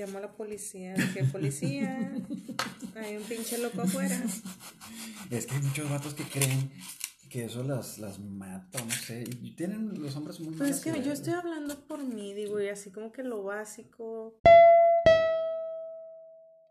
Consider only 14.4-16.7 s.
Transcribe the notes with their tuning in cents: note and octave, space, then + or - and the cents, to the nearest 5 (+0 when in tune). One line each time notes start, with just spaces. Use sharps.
E5 +45
E5 -25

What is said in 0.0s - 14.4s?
llamo a la policía. ¿Qué policía? Hay un pinche loco afuera. Es que hay muchos vatos que creen que eso las, las mata, no sé. Y tienen los hombres muy Pues es que yo estoy hablando por mí, digo, y así como que lo básico